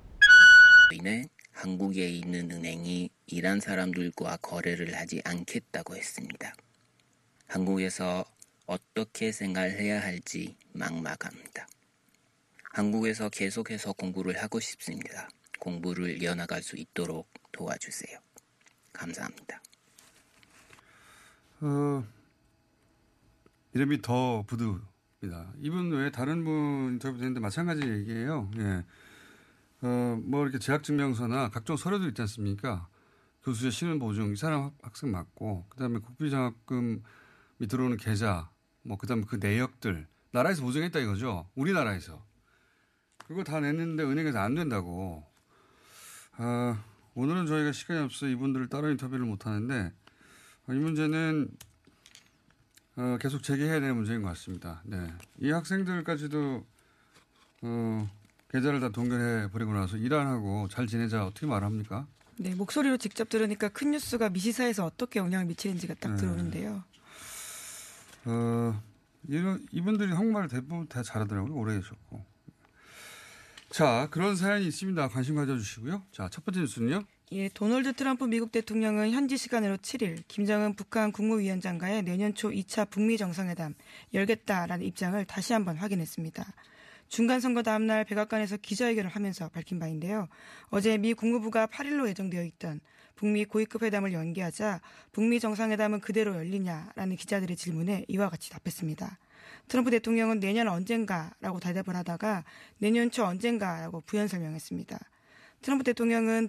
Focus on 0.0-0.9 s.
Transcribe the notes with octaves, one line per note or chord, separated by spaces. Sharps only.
G#6
F#6